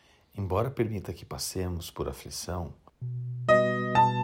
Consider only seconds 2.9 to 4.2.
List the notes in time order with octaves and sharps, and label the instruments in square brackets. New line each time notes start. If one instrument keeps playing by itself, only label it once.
[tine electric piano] B2
[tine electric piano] G3 B3 F#4 B4 [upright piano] D#5
[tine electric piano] B2 [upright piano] A5